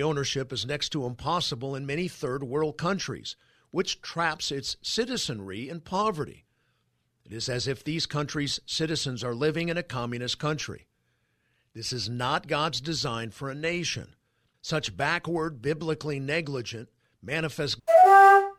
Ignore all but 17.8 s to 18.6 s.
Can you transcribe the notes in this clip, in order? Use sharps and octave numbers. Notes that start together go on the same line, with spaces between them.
E5
F#5
G4